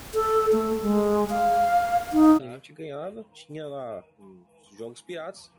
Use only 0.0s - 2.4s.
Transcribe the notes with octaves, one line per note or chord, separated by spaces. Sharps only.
A4
A3
G#3
F5
D#4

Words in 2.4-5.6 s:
nem Tá. a gente ganhava. Tinha lá os jogos piratas.